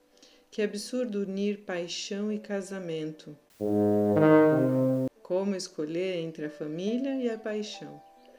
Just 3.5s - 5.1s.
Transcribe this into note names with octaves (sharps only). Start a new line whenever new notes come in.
G#2
D#3
C3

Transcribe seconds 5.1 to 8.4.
Como escolher entre a família e a paixão?